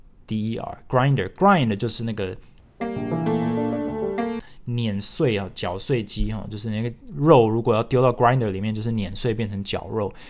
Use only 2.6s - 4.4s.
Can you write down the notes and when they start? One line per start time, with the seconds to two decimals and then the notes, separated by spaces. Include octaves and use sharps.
2.80 G3 A#3
2.96 A#1
3.11 E3
3.26 A#2 A3
3.42 A#2
3.57 D4
3.72 D4
3.87 D2
4.02 G3
4.18 A#3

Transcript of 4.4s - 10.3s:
碾碎啊，搅碎机哈，就是那个肉如果要丢到 grinder 里面，就是碾碎变成绞肉。